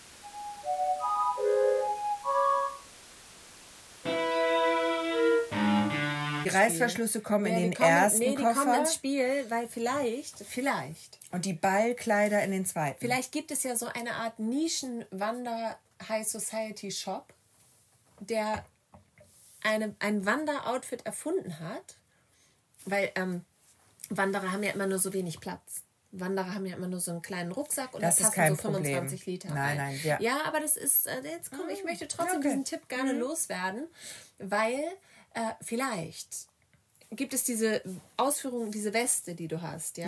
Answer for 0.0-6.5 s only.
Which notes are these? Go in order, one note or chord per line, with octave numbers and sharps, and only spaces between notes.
G#5
D5 F#5
G#5 B5 D#6
G#4 B4 C5 D5
G#5
C#5 B5 C#6 D6
E4 B4
A#4
G#2 D4
D3